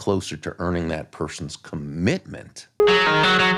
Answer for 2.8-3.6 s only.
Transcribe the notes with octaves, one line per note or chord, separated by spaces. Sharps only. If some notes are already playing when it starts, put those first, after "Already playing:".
Already playing: G#4
F#3
D#3
F#3
F#3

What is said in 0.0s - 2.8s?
closer to earning that person's commitment,